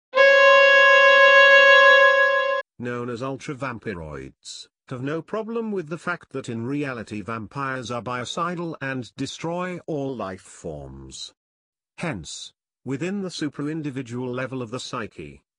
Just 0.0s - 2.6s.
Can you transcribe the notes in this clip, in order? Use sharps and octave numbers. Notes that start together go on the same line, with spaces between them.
C5 C#5